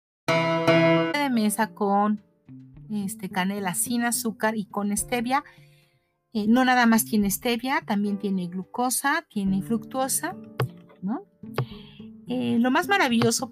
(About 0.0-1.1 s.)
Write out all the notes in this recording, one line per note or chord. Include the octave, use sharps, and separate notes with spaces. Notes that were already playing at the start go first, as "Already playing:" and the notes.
E3
E3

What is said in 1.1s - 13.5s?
de mesa con este, canela sin azúcar y con stevia. Eh, no nada más tiene stevia, también tiene glucosa, tiene fructuosa Eh, lo más maravilloso